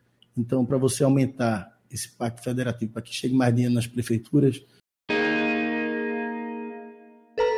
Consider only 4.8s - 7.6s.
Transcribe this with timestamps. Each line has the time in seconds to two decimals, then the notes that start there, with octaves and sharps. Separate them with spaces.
5.10 A#3 D#4 G#4
7.38 A4 B4 A#5